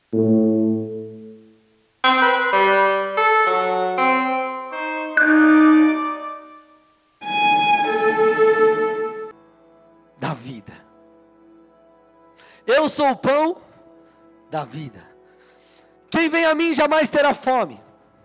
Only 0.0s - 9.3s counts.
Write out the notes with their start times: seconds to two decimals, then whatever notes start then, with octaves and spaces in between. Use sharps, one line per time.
0.13 A2
2.04 C4
2.22 B4
2.53 G3
3.17 A4
3.46 F#3
3.98 C4
4.72 D#4 C5 C#6
5.17 D#4 D5 D6 F#6
7.24 G#5
7.88 A4